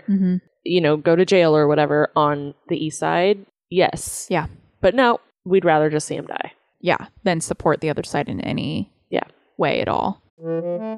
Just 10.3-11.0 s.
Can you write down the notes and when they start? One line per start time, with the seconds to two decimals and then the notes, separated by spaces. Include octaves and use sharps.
10.40 E3
10.57 F3
10.75 A3